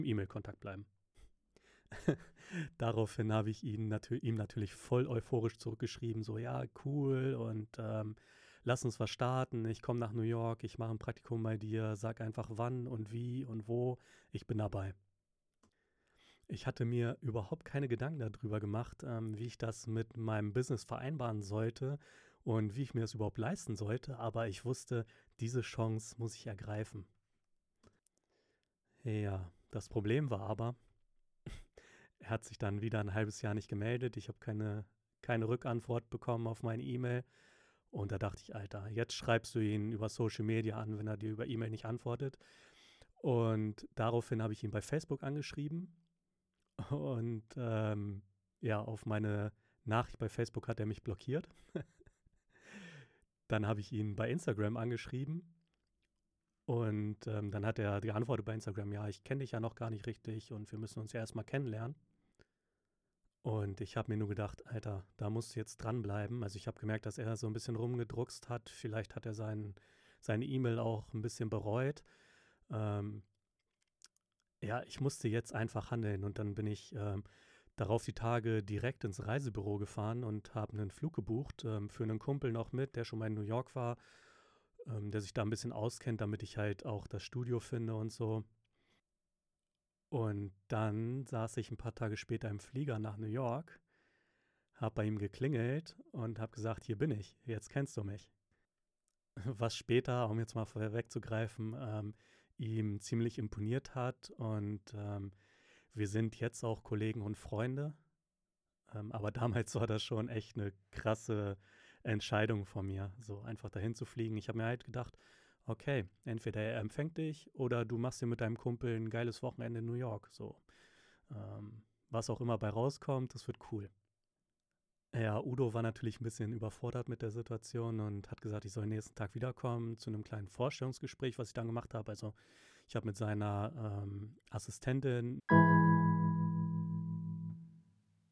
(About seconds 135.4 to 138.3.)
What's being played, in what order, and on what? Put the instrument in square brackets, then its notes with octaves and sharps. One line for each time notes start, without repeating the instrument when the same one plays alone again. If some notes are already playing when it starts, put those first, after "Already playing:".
[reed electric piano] G#2 E3 G#3 B5 G#6